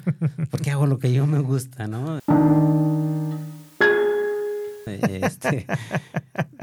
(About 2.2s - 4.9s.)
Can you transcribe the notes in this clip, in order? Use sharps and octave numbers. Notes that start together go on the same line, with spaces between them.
D#3 D4
G#4 G#6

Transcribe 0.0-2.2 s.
Porque hago lo que yo me gusta, ¿no?